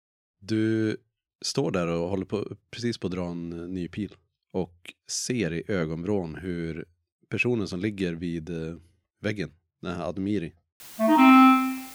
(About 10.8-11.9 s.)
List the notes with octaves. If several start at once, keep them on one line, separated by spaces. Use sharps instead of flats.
A3
D#4
C4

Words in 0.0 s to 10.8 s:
Du står där och håller på, precis på att dra en eh, ny pil. Och ser i ögonvrån hur personen som ligger vid eh, väggen, den här Admiri.